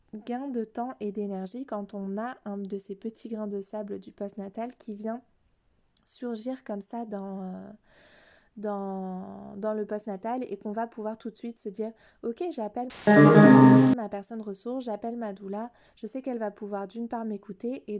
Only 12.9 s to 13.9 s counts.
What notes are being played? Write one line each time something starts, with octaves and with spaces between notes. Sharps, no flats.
G#3
D3
D#3
G#3
C3